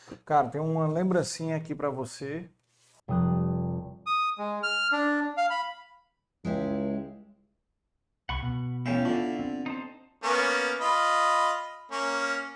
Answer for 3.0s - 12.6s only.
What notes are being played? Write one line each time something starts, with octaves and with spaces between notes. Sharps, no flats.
F1 G3 D#6 F#6
D#6
G#3
F6
D4
F5
B5
C#2 G#3 E4 G4
C2 F#5 B5 C#6
B2
A1 B3 C#4 E4 F5 G5 A5
D3 D4 F4
C4
D#4 C5 A5
A#3 B3 C#4
F4 D#5 B5
A#3 C#4